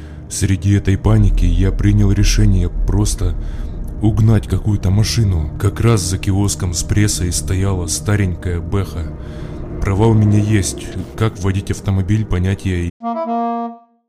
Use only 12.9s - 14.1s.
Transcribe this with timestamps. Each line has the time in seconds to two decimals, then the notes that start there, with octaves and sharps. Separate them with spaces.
13.03 A#3
13.14 E4
13.26 A#3